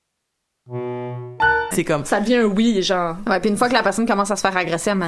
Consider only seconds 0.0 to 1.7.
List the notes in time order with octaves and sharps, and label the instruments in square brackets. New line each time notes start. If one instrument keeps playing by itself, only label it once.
[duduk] B2
[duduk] A#4 [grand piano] A5 F#6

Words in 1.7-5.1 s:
c'est comme Ça devient un oui, genre. Ouais, puis une fois que la personne commence à se faire agresser, à un moment